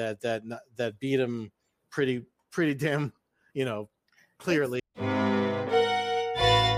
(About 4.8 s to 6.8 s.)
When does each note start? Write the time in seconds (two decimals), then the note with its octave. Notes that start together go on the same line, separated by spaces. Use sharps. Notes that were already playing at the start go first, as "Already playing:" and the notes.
4.99 G#2 C3 B4
5.69 A#4 F#5
6.38 A1 F#4 B4 F5 B5 A6